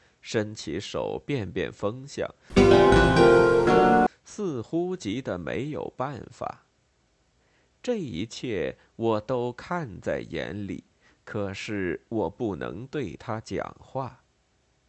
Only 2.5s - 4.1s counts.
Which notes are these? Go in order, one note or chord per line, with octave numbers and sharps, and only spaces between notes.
G#1 G3 B3 F4 G4
C3 C4 D5 G#5
A1 E3 F#6
F3 A3 A#4 G5
F#3 A#3 D4 F#4